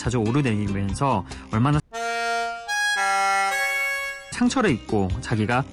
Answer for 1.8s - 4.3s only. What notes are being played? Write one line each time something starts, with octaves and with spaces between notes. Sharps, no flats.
A#3
G#5
G3
C#5